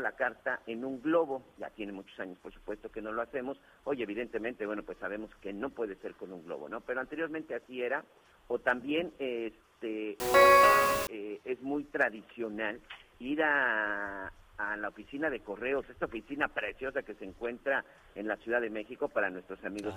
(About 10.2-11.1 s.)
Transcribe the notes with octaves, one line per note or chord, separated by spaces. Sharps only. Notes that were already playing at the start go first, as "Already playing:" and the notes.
Already playing: B2
C#4
G#3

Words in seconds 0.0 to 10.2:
la carta en un globo, ya tiene muchos años por supuesto que no lo hacemos, hoy evidentemente, bueno, pues sabemos que no puede ser con un globo, ¿no? Pero anteriormente así era, o también este